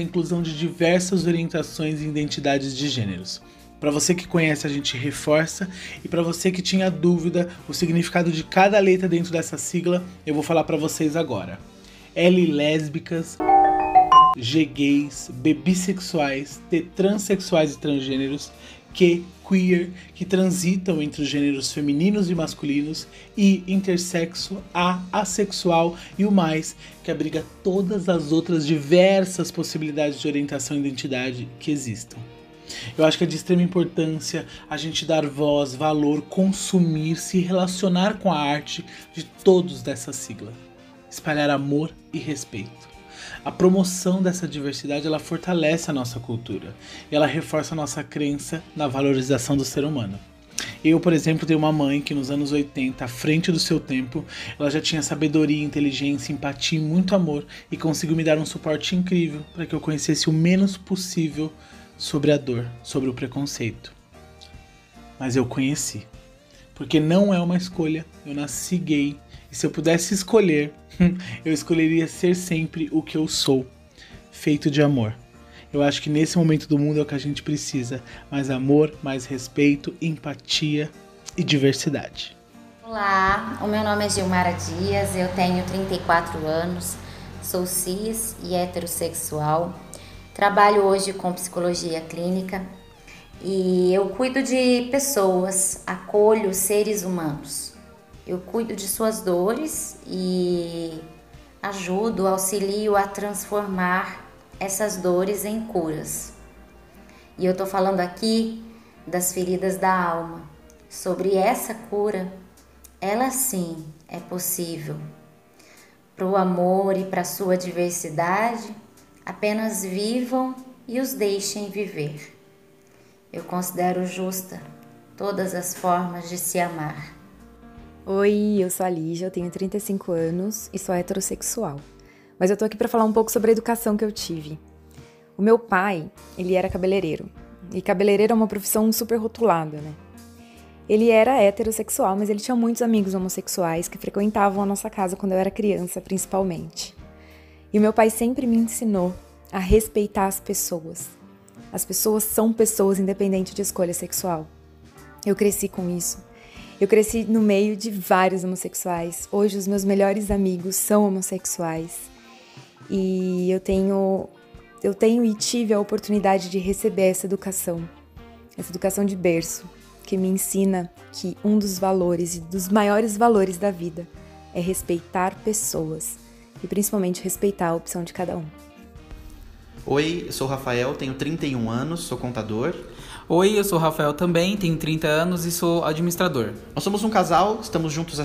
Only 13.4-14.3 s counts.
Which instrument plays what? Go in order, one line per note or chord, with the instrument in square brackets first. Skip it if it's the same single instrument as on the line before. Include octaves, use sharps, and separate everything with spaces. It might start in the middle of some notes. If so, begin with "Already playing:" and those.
Already playing: [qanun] D#4 F#4 A4
[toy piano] G5
D#5
A5
F#5
C6